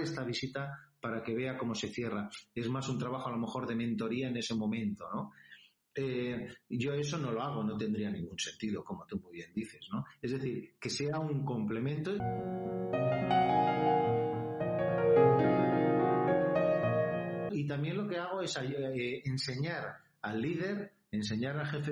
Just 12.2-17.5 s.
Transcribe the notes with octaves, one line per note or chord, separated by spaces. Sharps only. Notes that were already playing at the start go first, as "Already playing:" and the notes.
Already playing: A#2 F#3 F5 F#5
F#3
F#3
C3 D#5
F5
F#3
F#5
D#3 G#5
F5
D#3
F#5
A#2
A#2
F3 D#5
C#5
F3
A#4
C3 G#4
D#4
F#3 F4
D#3 F4
D#3 F#4
F3 C#5
F3 D#5
A#2 D#5
F3